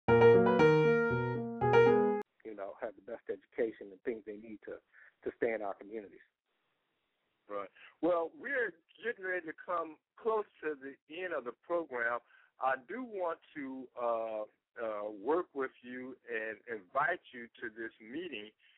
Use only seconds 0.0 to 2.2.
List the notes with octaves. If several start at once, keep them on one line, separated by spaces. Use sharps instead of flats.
A#2 A#4
A#4
F#3 A#3
B4
D#3 A#4
A#3
B2
A#3
B2 G#4
A#4
G#3 B3 G#4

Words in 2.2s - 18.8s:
you know, have the best education and things they need to to stay in our communities. Right. Well, we're getting ready to come close to the end of the program. I do want to uh, uh, work with you and invite you to this meeting